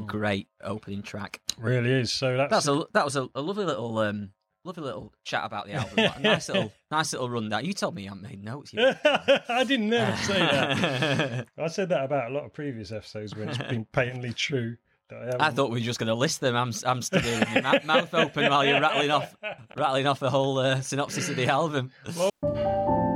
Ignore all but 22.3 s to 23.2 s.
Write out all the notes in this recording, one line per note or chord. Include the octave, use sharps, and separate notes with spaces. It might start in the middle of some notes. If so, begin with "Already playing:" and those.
A1 D5
G5
A2 F3 C4 A5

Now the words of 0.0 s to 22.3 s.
a great opening track. Really is. So that's, That's a that was a, a lovely little um lovely little chat about the album. a nice little nice little rundown. You told me you haven't made notes. You I didn't never say that. I said that about a lot of previous episodes when it's been patently true. I. I thought we were just going to list them. I'm, I'm here with mou- mouth open while you're rattling off, rattling off the whole uh, synopsis of the album. Well,